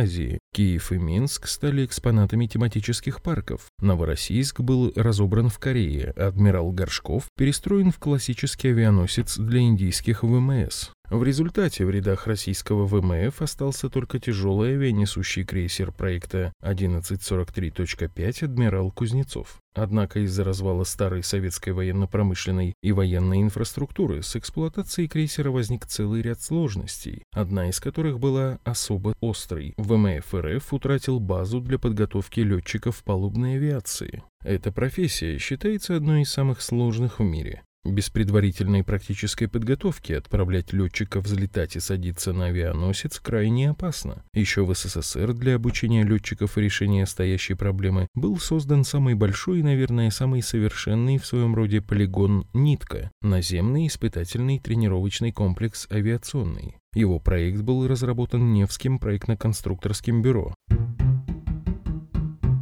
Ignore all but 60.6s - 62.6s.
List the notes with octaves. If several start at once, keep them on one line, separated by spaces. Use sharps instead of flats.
A#2
C3
D#3
D#3
G3
D#3
D#3
C3